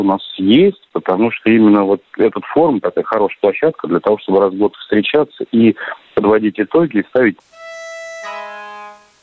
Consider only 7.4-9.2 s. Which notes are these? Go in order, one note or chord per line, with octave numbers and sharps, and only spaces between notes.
E5
G#3 B5 D#6 A#6